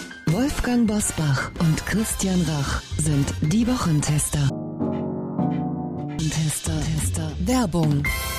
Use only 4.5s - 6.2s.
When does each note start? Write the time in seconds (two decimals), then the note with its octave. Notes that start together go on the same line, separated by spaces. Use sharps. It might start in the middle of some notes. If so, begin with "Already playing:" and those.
Already playing: A#1 G#2 D#3
4.80 F#1 F#2 D#3
5.38 F2 D3 F3 B3
5.97 D3